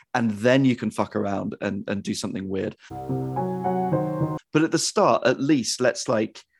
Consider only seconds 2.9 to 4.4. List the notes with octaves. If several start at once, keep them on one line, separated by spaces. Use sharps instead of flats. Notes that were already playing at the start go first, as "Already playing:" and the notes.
Already playing: C2
C3
F#3 G#5
F#3 F#5
D#3 C5
D#3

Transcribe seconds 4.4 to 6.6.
But at the start, at least let's like